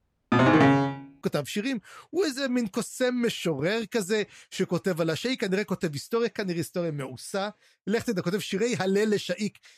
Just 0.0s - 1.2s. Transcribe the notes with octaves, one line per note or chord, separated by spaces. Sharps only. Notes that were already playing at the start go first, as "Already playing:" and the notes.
B2
C3
G#2
D#3
C#3